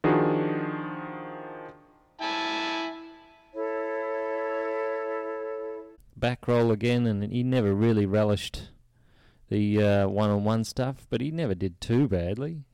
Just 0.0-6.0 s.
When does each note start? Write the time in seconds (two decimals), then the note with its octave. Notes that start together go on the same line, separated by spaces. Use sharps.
0.04 D#3 F3 D4 F#4 G#4
2.21 E4 G#5 A5
3.54 E4 A4 C#5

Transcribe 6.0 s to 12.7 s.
back role again, and he never really relished the uh, one-on-one stuff, but he never did too badly.